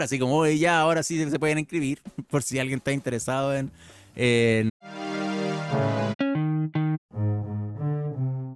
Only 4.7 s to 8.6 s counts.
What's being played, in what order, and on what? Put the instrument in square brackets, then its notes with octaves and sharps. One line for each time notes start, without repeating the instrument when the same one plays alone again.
[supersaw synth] D#3 G3 F5
[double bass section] A2 C#3 [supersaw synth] G#3 B4
[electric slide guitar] C#4
D#3
D#3
[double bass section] G#2
G#2
D3
C3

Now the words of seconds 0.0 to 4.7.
así como Oye, ya ahora sí se pueden inscribir, por si alguien está interesado en,